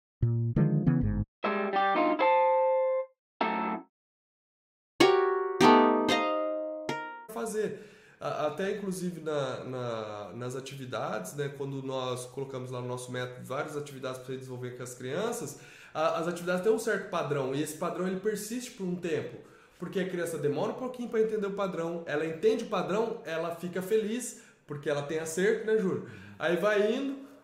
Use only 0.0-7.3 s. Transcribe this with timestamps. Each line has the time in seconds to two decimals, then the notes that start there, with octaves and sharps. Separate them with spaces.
0.22 A#2
0.56 D3 D#3 F3 G#3
0.86 C#3 E3 B3
1.01 G1 G#2
1.45 G3 G#3 E5
1.73 G3 G4
1.95 G2 B2 D#4 F4
2.19 E4 C5 A5
3.41 F#2 A2 A3 A4 E5 A#5
5.00 F#4 G4 A#4 C#5
5.61 A3 B3 D#4 G4
6.09 C5 D#5 F5 A#5
6.89 A#4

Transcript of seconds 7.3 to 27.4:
fazer. Até inclusive na, na, nas atividades, né, quando nós colocamos lá no nosso método várias atividades para desenvolver com as crianças, a, as atividades têm um certo padrão e esse padrão ele persiste por um tempo. Porque a criança demora um pouquinho para entender o padrão, ela entende o padrão, ela fica feliz, porque ela tem acerto, né, Júlio? Aí vai indo,